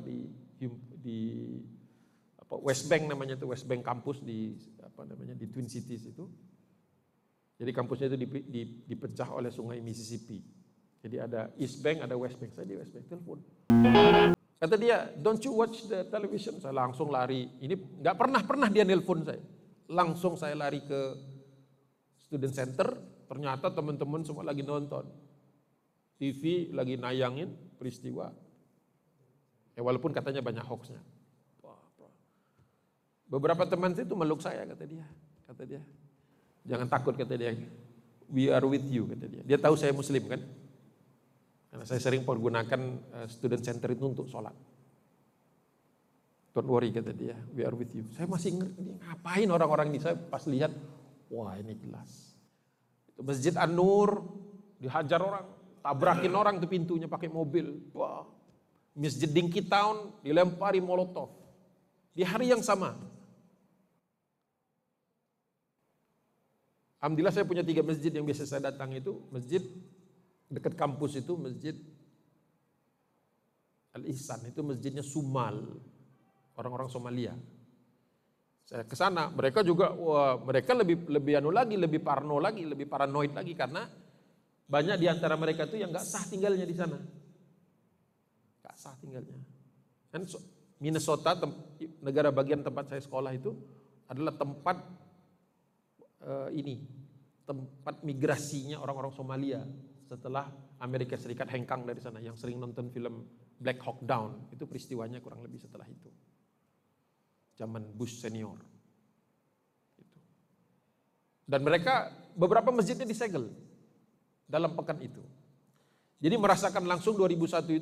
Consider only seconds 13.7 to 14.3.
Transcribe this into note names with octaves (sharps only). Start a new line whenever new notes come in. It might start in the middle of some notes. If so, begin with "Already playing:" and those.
Already playing: A#2
B3
G#4
F3
G#4